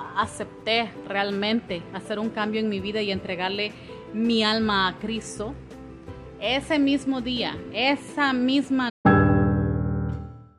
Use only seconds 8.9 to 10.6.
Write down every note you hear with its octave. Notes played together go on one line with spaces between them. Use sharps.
D#1 G2 G#4 G5 E6 G#6